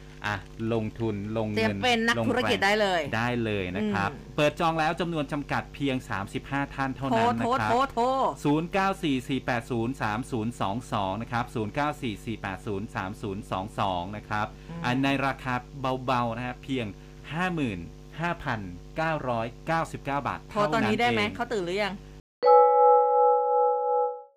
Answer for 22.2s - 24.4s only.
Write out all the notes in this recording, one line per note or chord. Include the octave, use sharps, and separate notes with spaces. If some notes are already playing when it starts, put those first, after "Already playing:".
B4 C#5 G#5 E6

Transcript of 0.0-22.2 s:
อะลงทุนลงเตรียเงิมนเป็นนักลงธุรกิจแงได้เลยได้เลยนะครับอืมเปิดจองแล้วจำนวนจำกัดเพียง 35 ท่านเท่าโทรนั้นโทรนะครัโทรบโทร 0944803022 นะครับ 0944803022 นะครับอืมอันในราคา เบาๆนะครับเพียง 55,999 บาทโทรตอนนี้ได้ไหมองเขาตื่นหรือยัง